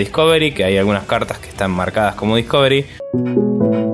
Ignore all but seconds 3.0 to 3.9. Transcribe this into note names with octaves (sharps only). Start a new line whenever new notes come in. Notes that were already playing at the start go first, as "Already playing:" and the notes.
Already playing: C#5
B2
G#3
A2 B4